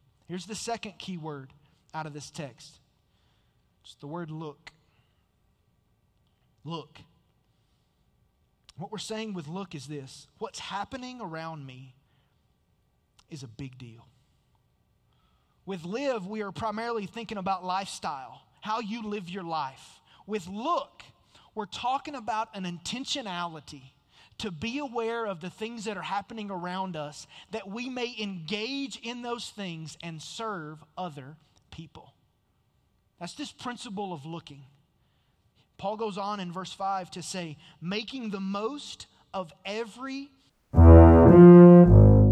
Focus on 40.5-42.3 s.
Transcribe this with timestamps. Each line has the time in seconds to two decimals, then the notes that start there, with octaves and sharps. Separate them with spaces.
40.75 E2
41.30 F3
41.89 G#1